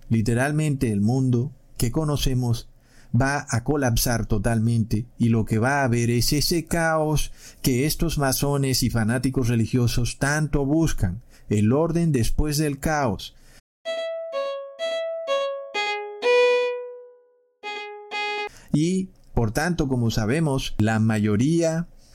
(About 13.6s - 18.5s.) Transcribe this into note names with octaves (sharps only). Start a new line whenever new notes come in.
E5
C#5
E5
C#5
G#4
B4
G#4
G#4